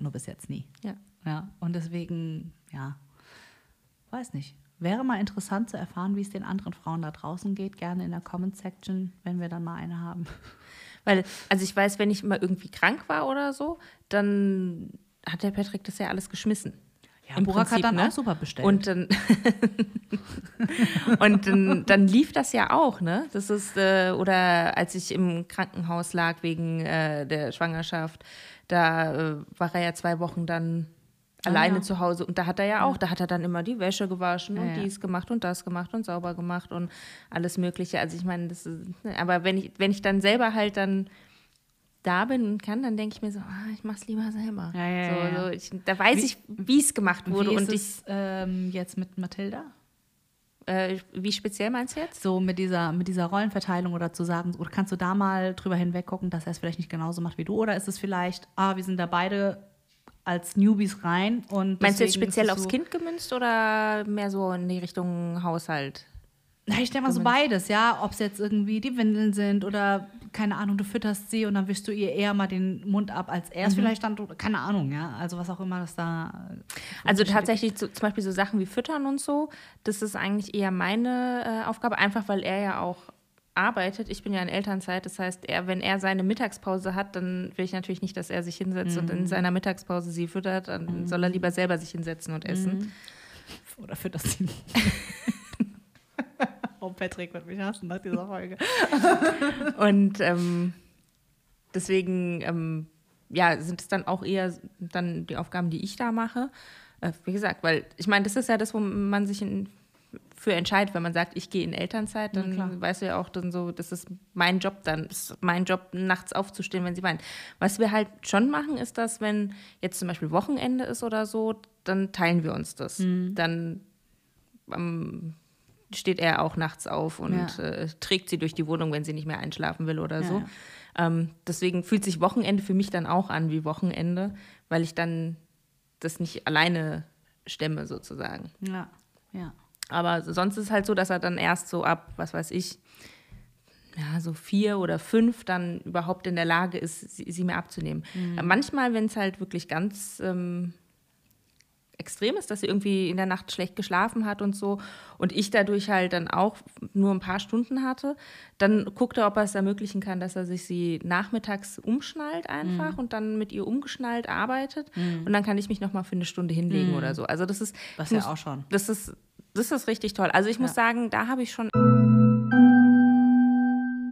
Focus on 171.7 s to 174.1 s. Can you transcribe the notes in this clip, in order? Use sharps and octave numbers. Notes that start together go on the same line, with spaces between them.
B2 A3 B4 E6
B3 G5 G6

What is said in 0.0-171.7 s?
nur bis jetzt nie. Ja. ja. Und deswegen, ja, weiß nicht. Wäre mal interessant zu erfahren, wie es den anderen Frauen da draußen geht. Gerne in der Comment-Section, wenn wir dann mal eine haben. Weil, also ich weiß, wenn ich mal irgendwie krank war oder so, dann hat der Patrick das ja alles geschmissen. Ja, Burak hat dann ne? auch super bestellt. Und dann, und dann, dann, lief das ja auch, ne? Das ist, äh, oder als ich im Krankenhaus lag wegen äh, der Schwangerschaft, da äh, war er ja zwei Wochen dann ah, alleine ja. zu Hause und da hat er ja auch, ja. da hat er dann immer die Wäsche gewaschen und ja, dies gemacht und das gemacht und sauber gemacht und alles Mögliche. Also ich meine, das ist, ne, aber wenn ich, wenn ich dann selber halt dann da bin und kann, dann denke ich mir so, ah, ich mache es lieber selber. Ja, ja, so. So, ich, da weiß wie, ich, wie es gemacht wurde. Wie ist und es, ähm, jetzt mit Mathilda? Äh, wie speziell meinst du jetzt? So mit dieser, mit dieser Rollenverteilung oder zu sagen, oder kannst du da mal drüber hinweg gucken, dass er es vielleicht nicht genauso macht wie du? Oder ist es vielleicht, ah, wir sind da beide als Newbies rein und. Meinst du jetzt speziell aufs Kind gemünzt oder mehr so in die Richtung Haushalt? Na, ich denke mal so beides, ja. Ob es jetzt irgendwie die Windeln sind oder, keine Ahnung, du fütterst sie und dann wischst du ihr eher mal den Mund ab, als er es mhm. vielleicht dann, keine Ahnung, ja. Also was auch immer das da. Also tatsächlich zu, zum Beispiel so Sachen wie Füttern und so, das ist eigentlich eher meine äh, Aufgabe, einfach weil er ja auch arbeitet. Ich bin ja in Elternzeit, das heißt, er, wenn er seine Mittagspause hat, dann will ich natürlich nicht, dass er sich hinsetzt mhm. und in mhm. seiner Mittagspause sie füttert. Dann mhm. soll er lieber selber sich hinsetzen und essen. Mhm. Oder füttert sie. Oh, Patrick wird mich hassen nach dieser Folge. und ähm, deswegen, ähm, ja, sind es dann auch eher dann die Aufgaben, die ich da mache. Äh, wie gesagt, weil ich meine, das ist ja das, wo man sich in, für entscheidet, wenn man sagt, ich gehe in Elternzeit, dann ja, weißt du ja auch dann so, das ist mein Job dann, ist mein Job, nachts aufzustehen, wenn sie weinen. Was wir halt schon machen, ist, dass wenn jetzt zum Beispiel Wochenende ist oder so, dann teilen wir uns das. Mhm. Dann ähm, steht er auch nachts auf und ja. äh, trägt sie durch die Wohnung, wenn sie nicht mehr einschlafen will oder so. Ja. Ähm, deswegen fühlt sich Wochenende für mich dann auch an wie Wochenende, weil ich dann das nicht alleine stemme sozusagen. Ja, ja. Aber sonst ist es halt so, dass er dann erst so ab, was weiß ich, ja, so vier oder fünf dann überhaupt in der Lage ist, sie, sie mir abzunehmen. Mhm. Manchmal, wenn es halt wirklich ganz ähm, extrem ist, dass sie irgendwie in der Nacht schlecht geschlafen hat und so und ich dadurch halt dann auch nur ein paar Stunden hatte, dann guckt er, ob er es ermöglichen kann, dass er sich sie nachmittags umschnallt einfach mhm. und dann mit ihr umgeschnallt arbeitet mhm. und dann kann ich mich noch mal für eine Stunde hinlegen mhm. oder so. Also das ist das muss, ja auch schon. Das ist das ist richtig toll. Also ich ja. muss sagen, da habe ich schon